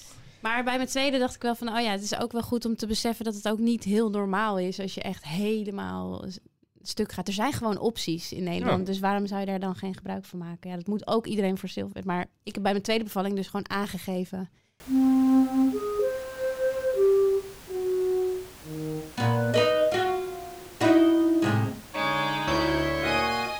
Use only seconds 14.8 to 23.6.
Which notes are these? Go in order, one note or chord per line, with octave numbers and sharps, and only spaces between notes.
C4
G#4
C5
G4
F#4
D#3
A#2 B3
D#4 B4 D#5
F4 F#4
D#4 E4 F#4
A2 C3 G#3
D3 G#3 D#4 C#5
D2 E4 C#5 G6
A#2 F#4 D#5 F5 G#5 D#6